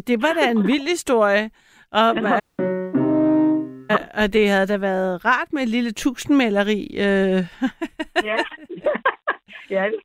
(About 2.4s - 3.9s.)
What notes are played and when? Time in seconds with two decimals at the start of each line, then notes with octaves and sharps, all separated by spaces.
2.59 F#3
2.95 C3 D#3 D#4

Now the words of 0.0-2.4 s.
Det var da en vild historie. Og,